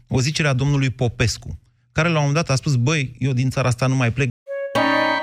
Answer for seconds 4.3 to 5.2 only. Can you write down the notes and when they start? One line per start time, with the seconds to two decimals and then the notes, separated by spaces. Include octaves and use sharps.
4.48 C#5
4.75 C#4 D#4 D5 G5 B5 C#6